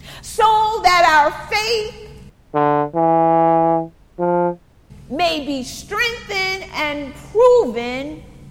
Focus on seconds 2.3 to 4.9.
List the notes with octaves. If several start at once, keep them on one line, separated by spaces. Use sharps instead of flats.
D3
E3
F3